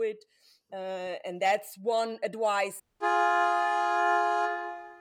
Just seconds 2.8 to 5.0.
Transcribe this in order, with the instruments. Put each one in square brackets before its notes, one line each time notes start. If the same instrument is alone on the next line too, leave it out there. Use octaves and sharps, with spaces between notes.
[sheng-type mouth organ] F4 G#4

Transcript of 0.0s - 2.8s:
it. Uh, and that's one advice